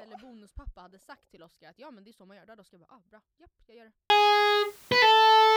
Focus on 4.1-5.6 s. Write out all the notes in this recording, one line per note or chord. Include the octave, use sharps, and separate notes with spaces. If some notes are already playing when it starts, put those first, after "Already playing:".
Already playing: G#4
B4
A4